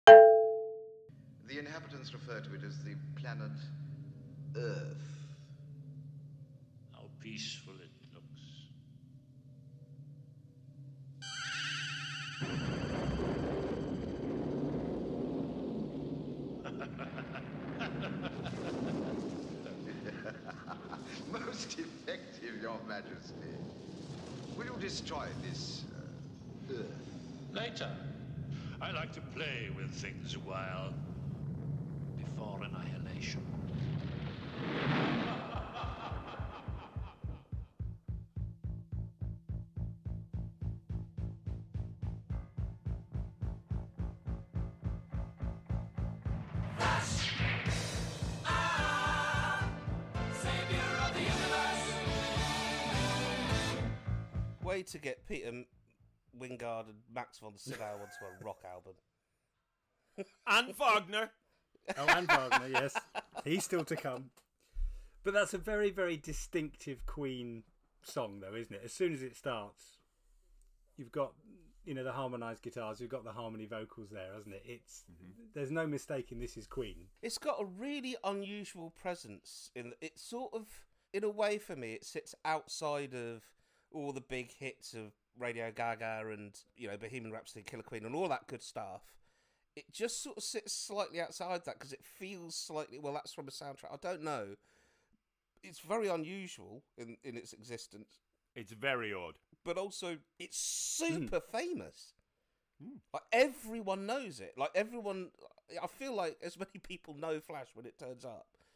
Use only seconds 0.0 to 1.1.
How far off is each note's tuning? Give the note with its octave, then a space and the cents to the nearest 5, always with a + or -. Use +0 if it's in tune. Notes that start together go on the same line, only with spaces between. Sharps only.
A4 +0 E5 +45 G5 +0